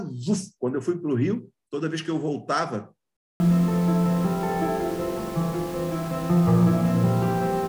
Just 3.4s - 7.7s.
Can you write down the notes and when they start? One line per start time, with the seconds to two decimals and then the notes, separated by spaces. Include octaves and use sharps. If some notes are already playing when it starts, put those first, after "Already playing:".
Already playing: F3 A3 E4
3.50 C4
3.68 A4
3.87 E4
4.06 C4
4.24 G3
4.43 A4
4.61 E4
4.80 F4
4.99 C4
5.17 A3
5.35 E3
5.54 F4
5.73 C4
5.91 E4
6.11 C4
6.29 F3
6.47 A#2
6.66 E4
6.84 C4
7.03 G3
7.22 G4
7.41 C4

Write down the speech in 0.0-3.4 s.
Uf, quando eu fui para o Rio, toda vez que eu voltava